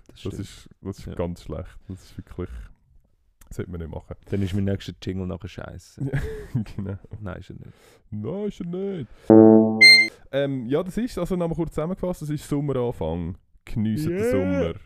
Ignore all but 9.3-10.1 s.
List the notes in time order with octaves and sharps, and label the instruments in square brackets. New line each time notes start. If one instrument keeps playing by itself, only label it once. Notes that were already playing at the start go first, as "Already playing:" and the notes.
Already playing: [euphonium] A2
[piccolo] C7